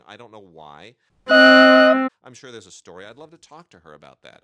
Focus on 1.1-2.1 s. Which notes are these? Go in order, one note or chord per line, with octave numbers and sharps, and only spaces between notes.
C4 D#5 F#6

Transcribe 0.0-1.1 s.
I don't know why.